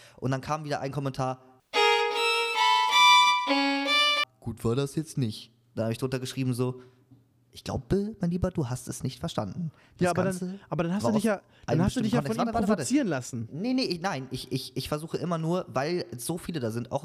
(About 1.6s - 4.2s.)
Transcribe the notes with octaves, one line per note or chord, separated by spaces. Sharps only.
G#4 A#4
A#4 E6
A4 B5
B5 D6
C#4
D5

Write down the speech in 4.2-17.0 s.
gut war das jetzt nicht. Da habe ich drunter geschrieben so, ich glaube, mein Lieber, du hast es nicht verstanden. Das ja, aber dann, aber dann hast du dich ja, dann hast du dich ja von ihm warte, provozieren lassen. Nee, nee, nein, ich, ich, ich versuche immer nur, weil so viele da sind, auch